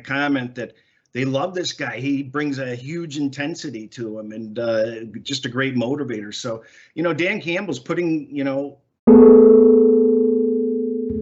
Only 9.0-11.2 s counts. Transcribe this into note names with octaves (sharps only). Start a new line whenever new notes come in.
A3 B3 G#4 A4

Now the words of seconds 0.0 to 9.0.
comment that they love this guy. He brings a huge intensity to him, and uh, just a great motivator. So, you know, Dan Campbell's putting you know